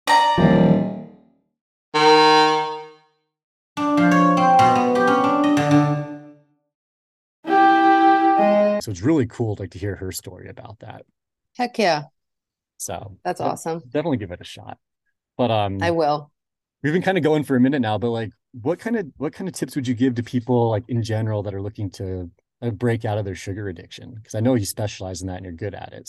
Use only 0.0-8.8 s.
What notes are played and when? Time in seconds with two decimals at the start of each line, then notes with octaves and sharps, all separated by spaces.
0.07 D5 A#5
0.38 D#1 E3 F3
1.94 D#3
3.77 D4
3.97 F3
4.11 C#5
4.37 C4
4.59 B2
4.75 B3
4.95 G4
5.07 C#4
5.24 D4
5.44 D#5
5.57 D3
5.71 D3
7.45 E4 G4
8.37 G#3 D#5